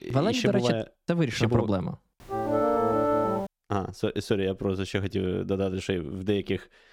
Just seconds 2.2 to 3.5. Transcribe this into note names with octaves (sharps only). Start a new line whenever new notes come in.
A2 G4
D4
A4
A#3
A2
D4
A2
G3